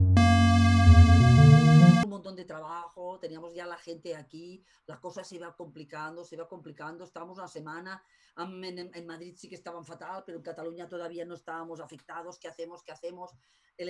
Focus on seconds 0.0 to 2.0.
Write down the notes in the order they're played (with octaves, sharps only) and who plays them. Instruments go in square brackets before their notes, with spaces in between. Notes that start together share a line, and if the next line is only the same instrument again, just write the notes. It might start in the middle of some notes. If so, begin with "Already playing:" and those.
Already playing: [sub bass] F#2
[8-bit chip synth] A#3
[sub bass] E2
F2
B2
D3
D#3
F3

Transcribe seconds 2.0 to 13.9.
un montón de trabajo, teníamos ya la gente aquí, la cosa se iba complicando, se iba complicando, estábamos una semana, en, Madrid sí que estaban fatal, pero en Cataluña todavía no estábamos afectados, ¿qué hacemos? ¿Qué hacemos? El